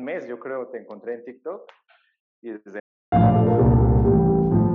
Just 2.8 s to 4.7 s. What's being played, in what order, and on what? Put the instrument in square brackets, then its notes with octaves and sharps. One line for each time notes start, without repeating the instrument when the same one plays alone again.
[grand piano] A#1 A2 F3 F5
D5
A4
A#4
C2 A#2 G3 A4
A1 A2 G3 G4
A2 F3